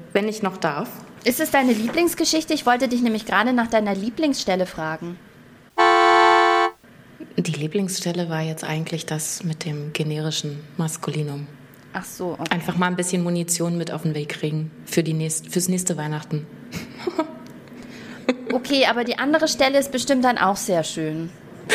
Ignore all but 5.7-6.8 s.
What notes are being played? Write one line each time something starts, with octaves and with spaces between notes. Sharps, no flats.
F4 A4 G5 A5 B5 C#6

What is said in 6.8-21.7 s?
Die Lieblingsstelle war jetzt eigentlich das mit dem generischen Maskulinum. Ach so. Okay. Einfach mal ein bisschen Munition mit auf den Weg kriegen für die nächst, fürs nächste Weihnachten. okay, aber die andere Stelle ist bestimmt dann auch sehr schön.